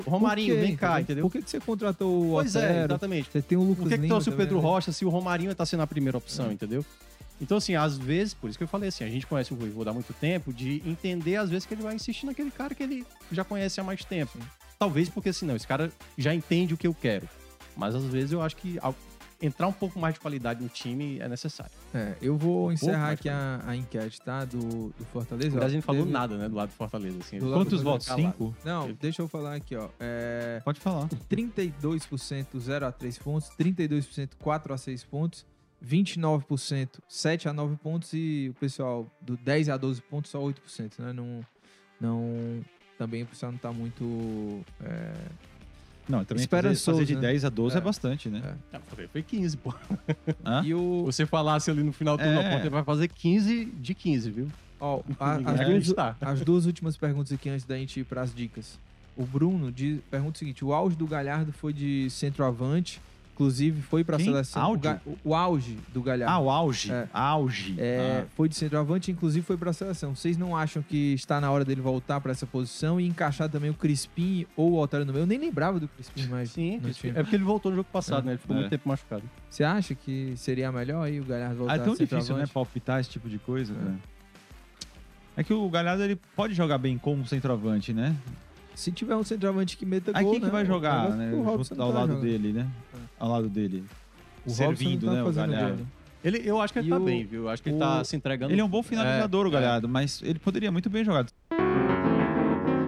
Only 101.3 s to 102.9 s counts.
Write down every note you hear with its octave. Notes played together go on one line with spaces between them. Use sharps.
E4
C#2 F#4
C3 F#3 C4
F#2
E3 A3 C4
D#2 E4
D#3 A3 C4
F#2
D#3 F#3 C4